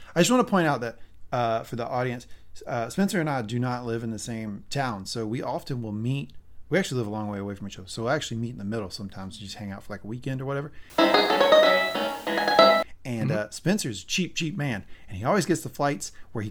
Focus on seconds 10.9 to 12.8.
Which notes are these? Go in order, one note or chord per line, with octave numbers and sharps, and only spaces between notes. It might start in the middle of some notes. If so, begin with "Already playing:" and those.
D#3 G#3 C4 D#4 E4
G#4
F#3 C#4 A4
C#5
D#5
F#3 C#4 E5
D#3 A3 C#4
E3 G#3
G#5
G#5
G#3 C4 E5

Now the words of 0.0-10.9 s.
I just want to point out that uh, for the audience, uh, Spencer and I do not live in the same town, so we often will meet. We actually live a long way away from each other, so we'll actually meet in the middle sometimes. and Just hang out for like a weekend or whatever.